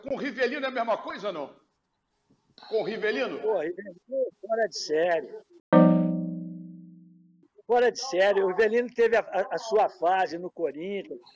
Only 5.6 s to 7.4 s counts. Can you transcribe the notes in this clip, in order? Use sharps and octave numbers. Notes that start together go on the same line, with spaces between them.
F3 G3 B3 D#4 C5 D5